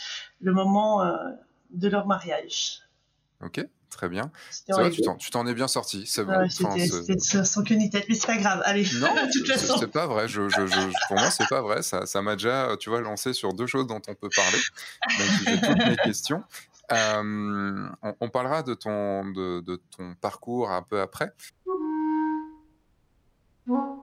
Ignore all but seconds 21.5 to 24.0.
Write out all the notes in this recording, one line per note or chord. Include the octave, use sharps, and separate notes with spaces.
F#4
D#4
B3
C#4